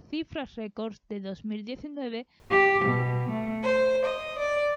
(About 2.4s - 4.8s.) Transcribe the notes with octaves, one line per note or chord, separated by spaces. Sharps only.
G4
B2
A3
C5
D#5
D5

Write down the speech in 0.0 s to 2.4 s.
cifras récords de 2019